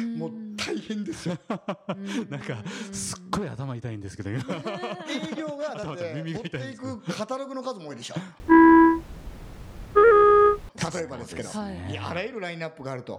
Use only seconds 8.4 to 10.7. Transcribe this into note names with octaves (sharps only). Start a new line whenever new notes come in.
E4
G#4
A#4
G#4